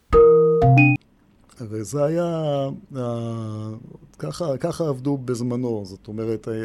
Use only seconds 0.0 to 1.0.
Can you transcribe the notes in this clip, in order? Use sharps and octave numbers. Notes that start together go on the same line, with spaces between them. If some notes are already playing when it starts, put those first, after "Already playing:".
E3 A#4 D#6
C3 F5
D4 D#7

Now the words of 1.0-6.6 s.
וזה היה, אה, ככה, ככה עבדו בזמנו, זאת אומרת,